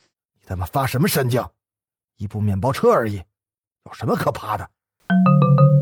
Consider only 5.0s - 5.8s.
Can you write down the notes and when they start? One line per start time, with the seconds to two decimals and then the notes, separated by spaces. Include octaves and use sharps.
5.10 F#3
5.26 D3
5.42 C#3
5.58 D3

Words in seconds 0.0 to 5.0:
你他妈发什么神经？一部面包车而已，有什么可怕的？